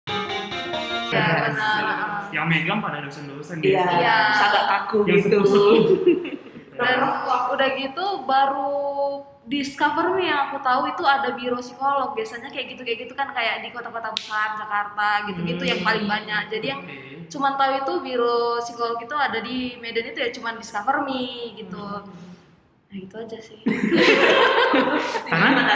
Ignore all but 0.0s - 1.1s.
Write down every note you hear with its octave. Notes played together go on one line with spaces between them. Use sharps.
G3 G#4
F4
G#3 G4
C4 F4
F4
A#3 D#4
F4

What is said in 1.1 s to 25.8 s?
ya, yang megang pada dosen-dosen iya, iya. agak kaku yang gitu dan udah gitu baru Discover Me yang aku tahu itu ada biro psikolog. Biasanya kayak gitu kayak gitu kan kayak di kota-kota besar Jakarta gitu-gitu yang paling banyak. Jadi yang Oke. cuman tahu itu biro psikolog itu ada di Medan itu ya cuman Discover Me gitu. Nah itu aja sih. Karena